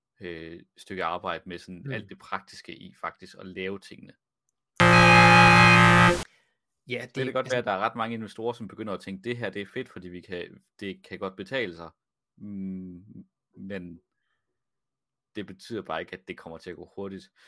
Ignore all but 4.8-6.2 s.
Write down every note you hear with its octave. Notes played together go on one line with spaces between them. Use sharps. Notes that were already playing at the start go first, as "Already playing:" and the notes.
Already playing: A#2 F3
G#5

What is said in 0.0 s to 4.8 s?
øh, stykke arbejde med sådan mm. alt det praktiske i faktisk at lave tingene.